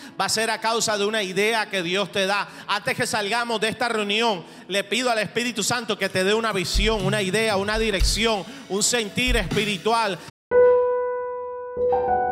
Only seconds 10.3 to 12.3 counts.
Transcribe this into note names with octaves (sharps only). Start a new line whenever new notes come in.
B4
B4
G5
F#5